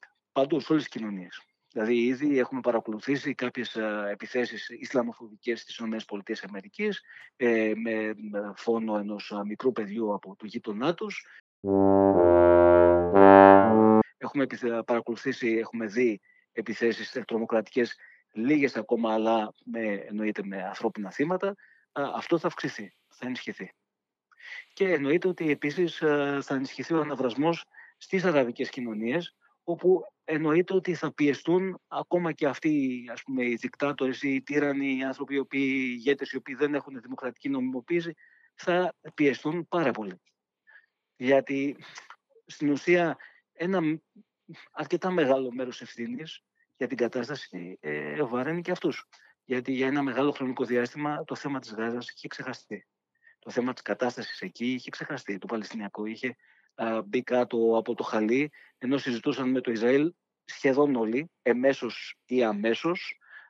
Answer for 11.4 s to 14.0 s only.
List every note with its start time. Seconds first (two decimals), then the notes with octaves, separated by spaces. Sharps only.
11.64 G2
12.14 F2
13.13 G2
13.63 A2